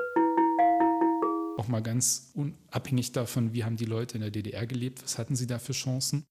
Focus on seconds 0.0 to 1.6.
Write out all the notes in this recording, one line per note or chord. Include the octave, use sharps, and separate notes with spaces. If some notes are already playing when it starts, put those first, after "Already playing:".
Already playing: B4
E4
E4
F5
E4
E4
G#4